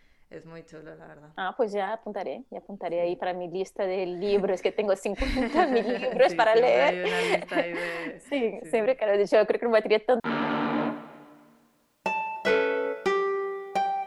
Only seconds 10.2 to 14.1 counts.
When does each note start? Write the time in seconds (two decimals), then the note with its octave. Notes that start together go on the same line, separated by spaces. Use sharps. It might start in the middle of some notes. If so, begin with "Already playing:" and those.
10.25 D#2 D3
12.06 A5
12.45 C#4 A4 B4 E5
13.06 G4
13.75 G5